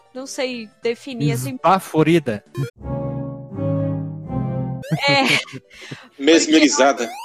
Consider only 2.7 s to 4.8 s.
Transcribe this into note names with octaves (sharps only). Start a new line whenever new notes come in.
C#2 C3 D#3 A#3 C#4
G#2 D#3 G3 C#4
C#2 C3 F3 C4